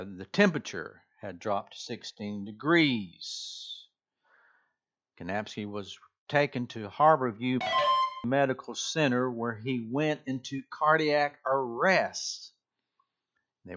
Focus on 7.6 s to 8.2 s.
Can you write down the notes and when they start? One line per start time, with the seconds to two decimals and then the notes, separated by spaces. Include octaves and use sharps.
7.61 F#5
7.67 E5
7.73 C6
7.78 D5
7.84 C6